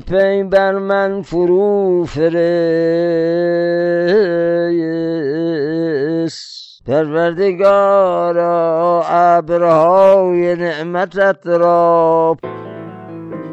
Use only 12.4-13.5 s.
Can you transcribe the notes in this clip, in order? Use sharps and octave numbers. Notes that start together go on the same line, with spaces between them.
A2 E3 A3 B3 F#4 C5
G3
E3
F#3
E3
D#3 G3 C4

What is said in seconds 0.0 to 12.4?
پی بر من فرو فرست. پروردگارا ابرهای نعمتت را